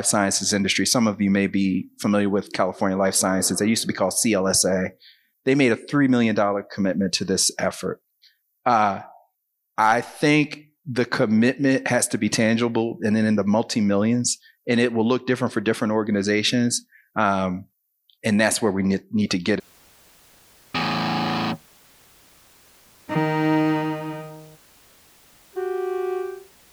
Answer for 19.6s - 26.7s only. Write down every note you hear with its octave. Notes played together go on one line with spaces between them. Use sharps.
E2 A2
D#3 D#4
F#4 G4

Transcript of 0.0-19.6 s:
sciences industry. Some of you may be familiar with California Life Sciences. They used to be called CLSA. They made a $3 million commitment to this effort. Uh, I think the commitment has to be tangible and then in the multi millions, and it will look different for different organizations. Um, and that's where we need to get